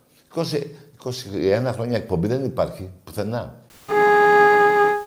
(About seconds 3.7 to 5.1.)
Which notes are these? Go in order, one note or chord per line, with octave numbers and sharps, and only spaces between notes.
G#4